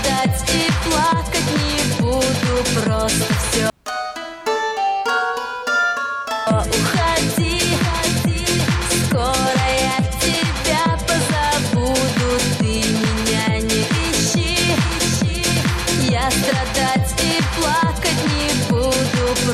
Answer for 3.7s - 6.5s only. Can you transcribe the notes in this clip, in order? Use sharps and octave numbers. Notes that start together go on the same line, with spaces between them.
D#5 F#5
E4
A4 D5
G4
A#4 C#5 F#5
B4
D5 F5
C#5
E5 A5